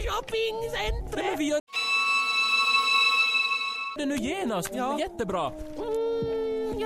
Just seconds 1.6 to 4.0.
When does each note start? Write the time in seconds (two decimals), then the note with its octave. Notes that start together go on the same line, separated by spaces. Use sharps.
1.73 C#6 E6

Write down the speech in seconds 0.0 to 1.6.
shopping center. Men vi gör